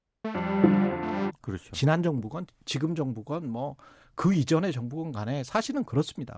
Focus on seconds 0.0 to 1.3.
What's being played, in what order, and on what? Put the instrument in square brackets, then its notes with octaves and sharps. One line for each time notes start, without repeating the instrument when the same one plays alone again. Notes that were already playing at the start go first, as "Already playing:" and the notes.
[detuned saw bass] A3
[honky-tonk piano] F2 [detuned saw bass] G3
[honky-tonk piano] D3 F3
F2
[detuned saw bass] A3
G3